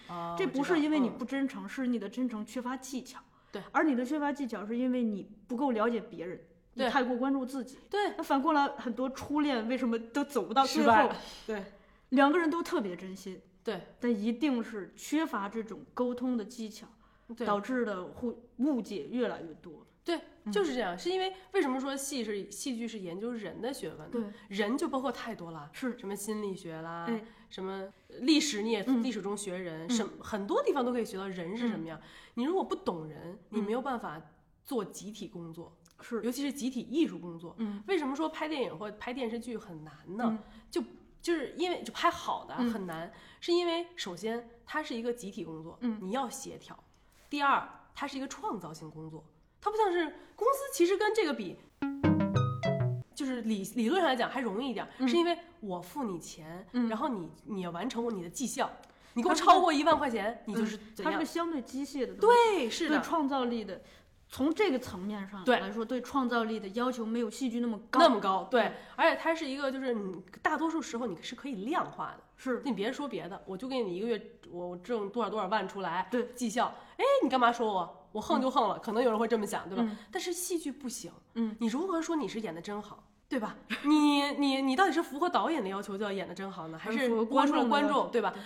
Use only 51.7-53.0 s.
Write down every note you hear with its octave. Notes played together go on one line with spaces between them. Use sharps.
C#4
G2 E3 F3 G3 G#3 D#4
G3
G#2 C3 B4 D#6
C#3 F#3 E5
B2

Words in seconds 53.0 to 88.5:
就是理理论上来讲还容易一点，嗯是因为我付你钱，然后你你要完成你的绩效，你给我超过一万块钱，你就是它是个？相对机械的东西。对，是的，对创造力的，从这个层面上对来说，对创造力的要求没有戏剧那么高。那么高，对，而且它是一个，就是你大多数时候你是可以量化的，是你别说别的，我就给你一个月我我挣多少多少万出来，对绩效，哎，你干嘛说我？我横就横了，可能有人会这么想，对吧？但是戏剧不行，嗯，你如何说你是演的真好？对吧？你你你到底是符合导演的要求就要演的真好呢，还是观观众观众对吧？